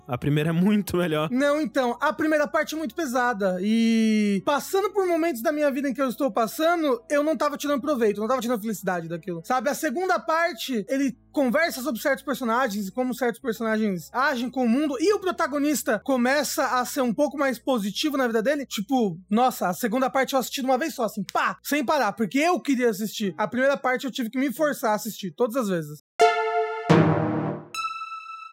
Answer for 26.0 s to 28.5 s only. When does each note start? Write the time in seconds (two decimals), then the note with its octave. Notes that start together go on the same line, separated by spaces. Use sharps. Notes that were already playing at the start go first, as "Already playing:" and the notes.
26.20 A4 F5
26.90 G2 A#2 D#3 E3
27.74 E6